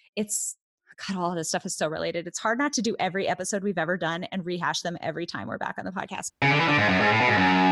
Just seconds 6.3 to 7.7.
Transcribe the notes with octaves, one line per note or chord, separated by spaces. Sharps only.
C#3
D3
E3
D3
G#2
F#2
G#2
A2
B2
G#2
F#2